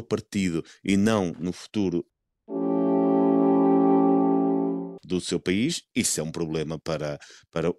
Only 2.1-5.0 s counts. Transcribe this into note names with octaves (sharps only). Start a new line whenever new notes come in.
F3 A3 C#4 E4 G4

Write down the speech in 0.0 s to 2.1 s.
partido e não no futuro